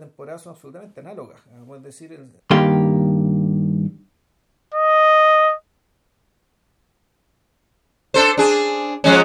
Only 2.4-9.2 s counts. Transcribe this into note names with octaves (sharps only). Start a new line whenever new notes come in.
G2 D#3 A#3 G4 C6
D#5
D4 A4 C5
D4 G#4
F3 G#3 C#4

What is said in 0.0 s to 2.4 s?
temporada son absolutamente análogas. Vamos a decir, en